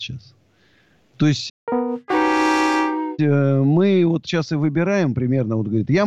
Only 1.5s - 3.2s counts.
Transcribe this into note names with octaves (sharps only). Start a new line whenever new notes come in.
B3 A#4
C#4 D#4 F#4 G4 B4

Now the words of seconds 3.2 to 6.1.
э, мы вот сейчас и выбираем примерно, вот говорит, я